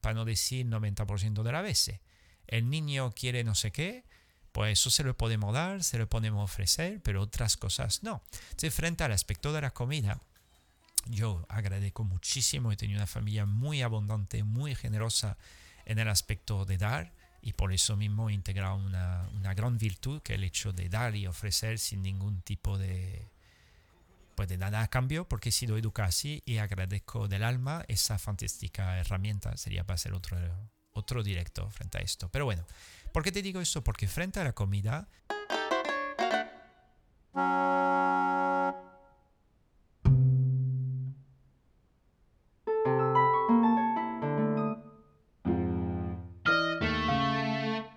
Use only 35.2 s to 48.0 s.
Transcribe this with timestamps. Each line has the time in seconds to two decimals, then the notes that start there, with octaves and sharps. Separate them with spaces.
35.30 G#4
35.50 D#4 G4 A4
35.71 E4 F#4 C5
35.85 D4 C#5
36.19 A#3 F#4 F5
36.31 A3 D4 F#5
37.36 F#3 C#4
40.05 C3 B3
42.67 A4
42.85 C3
42.99 E6
43.15 B5
43.33 C#6
43.48 A#3
43.63 A5
43.77 C#5
43.96 E4
44.22 D3
44.38 A3
44.57 D#6
45.45 F2 G#2 F3
46.46 E3 D5 D#5 F6
46.81 D#2 A3
47.08 C#3 F5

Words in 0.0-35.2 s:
para no decir 90% de las veces. El niño quiere no sé qué, pues eso se lo podemos dar, se lo podemos ofrecer, pero otras cosas no. Entonces, frente al aspecto de la comida, yo agradezco muchísimo, he tenido una familia muy abundante, muy generosa en el aspecto de dar y por eso mismo he integrado una, gran virtud que es el hecho de dar y ofrecer sin ningún tipo de pues de nada a cambio porque he sido educado así y agradezco del alma esa fantástica herramienta sería para hacer otro otro directo frente a esto pero bueno ¿por qué te digo esto? porque frente a la comida